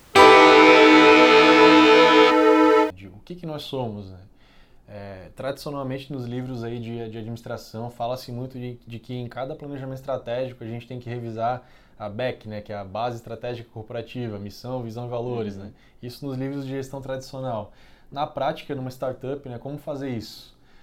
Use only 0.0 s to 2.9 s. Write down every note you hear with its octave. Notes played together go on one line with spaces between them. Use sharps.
B3 D#4 E4 G4 A4 B4 B5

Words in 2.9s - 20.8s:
De o que, que nós somos, né? É, tradicionalmente nos livros aí de, de administração fala-se muito de, de, que em cada planejamento estratégico a gente tem que revisar a BEC, né, que é a base estratégica corporativa, missão, visão e valores, uhum. né? Isso nos livros de gestão tradicional. Na prática, numa startup, né, como fazer isso?